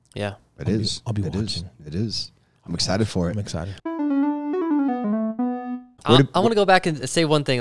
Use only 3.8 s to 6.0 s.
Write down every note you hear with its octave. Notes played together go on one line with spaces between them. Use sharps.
E4
D4
C#4
D4
F#4
E4
D4
C#4
B3
G#3
A3
B3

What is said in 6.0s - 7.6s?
I, I want to go back and say one thing.